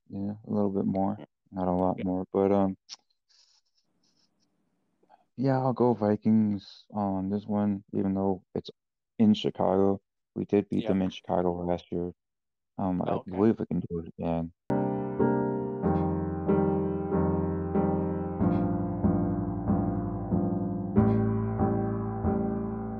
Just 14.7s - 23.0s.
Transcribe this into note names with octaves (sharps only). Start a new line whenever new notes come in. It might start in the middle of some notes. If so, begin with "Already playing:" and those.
Already playing: C3 G3 A#3 D4
C3 G3 A#3 D4
F2 D#3 G3
F2 D#3 G3
F2 D#3 G3
F2 D#3 G3
A1 G2 F3
A1 G2 F3
A1 G2 F3
A1 G2 F3
A1 A2 G3
A1 A2 G3
A1 A2 G3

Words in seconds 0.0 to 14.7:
Yeah, a little bit more, not a lot more, but um, yeah, I'll go Vikings on this one, even though it's in Chicago. We did beat Yeah. them in Chicago last year. Um, I Okay. believe we can do it again,